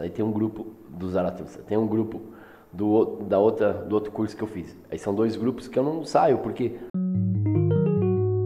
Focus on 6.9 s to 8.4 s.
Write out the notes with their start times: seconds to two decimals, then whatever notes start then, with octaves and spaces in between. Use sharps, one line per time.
6.94 F#3
7.15 G#2
7.35 G#2
7.46 D#4
7.55 D#3 F4
7.71 A#4
7.76 F#3
7.86 G#4
7.96 G#2
8.02 F#4
8.17 G#2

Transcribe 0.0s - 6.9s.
Aí tem um grupo do Zaratustra, tem um grupo do, da outra, do outro curso que eu fiz. Aí são dois grupos que eu não saio, porque